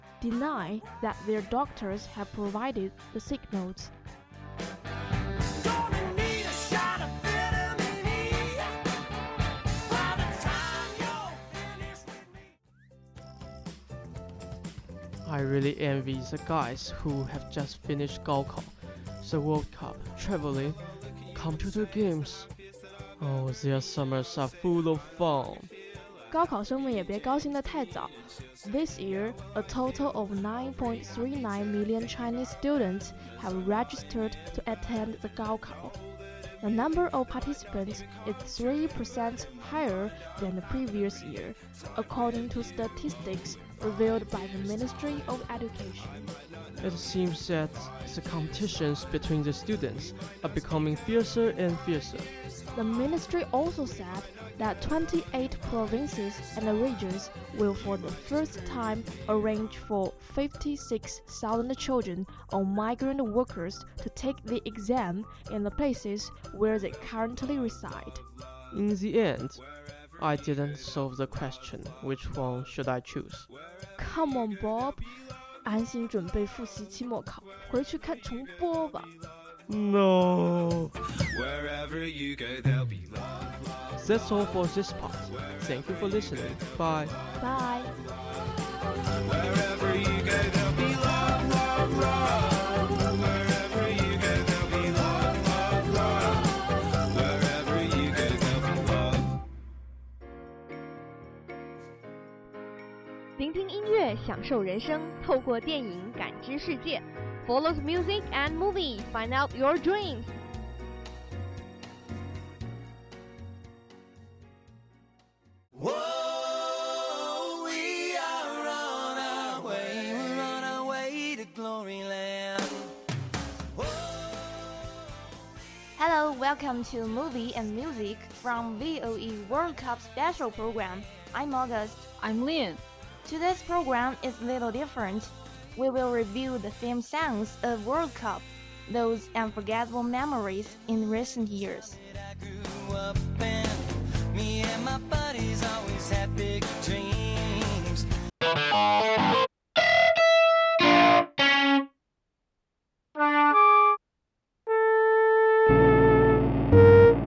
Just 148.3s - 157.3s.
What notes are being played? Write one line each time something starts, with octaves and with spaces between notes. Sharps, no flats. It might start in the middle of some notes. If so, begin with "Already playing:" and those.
E3 E4
D3
D#4 G#4
A3
E2 G2
A#3 C5
E5 F5
E5
D4 F4
C#4
D4
G#4 D6
A4
A#1 C#3
G2 A#4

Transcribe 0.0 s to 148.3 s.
deny that their doctors have provided the sick notes. Gonna need a shot of vitamin E by the time you're finished with me. I really envy the guys who have just finished Gaokao, the World Cup, traveling, computer games. Oh, their summers are full of fun. 高考生们也别高兴得太早。This year, a total of 9.39 million Chinese students have registered to attend the Gaokao. The number of participants is 3% higher than the previous year, according to statistics revealed by the Ministry of Education. It seems that the competitions between the students are becoming fiercer and fiercer. The ministry also said that 28 provinces and regions will for the first time arrange for 56,000 children or migrant workers to take the exam in the places where they currently reside. In the end, I didn't solve the question which one should I choose. Come on, Bob，安心准备复习期末考，回去看重播吧。No. Wherever you go, there'll be love. That's all for this part. Thank you for listening. Bye. Bye. 听音乐，享受人生，透过电影感知世界。Follow the music and movie, find out your dreams. Whoa, we are on our way. We're on our way to glory land. Hello, welcome to Movie and Music from VOE World Cup Special Program. I'm August. I'm Lin. Today's program is a little different. We will review the theme songs of World Cup, those unforgettable memories in recent years. I grew up and me and my buddies always had big dreams.